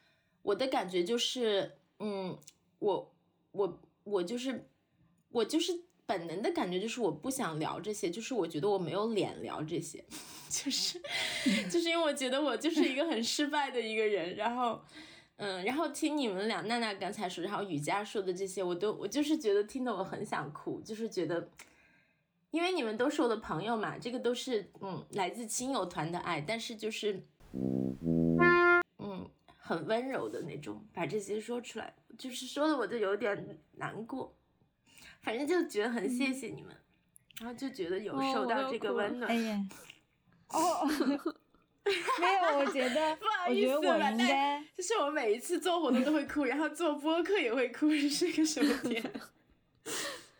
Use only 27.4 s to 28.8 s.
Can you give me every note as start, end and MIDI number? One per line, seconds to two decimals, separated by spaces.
27.53 27.89 36
28.02 28.49 40
28.40 28.79 65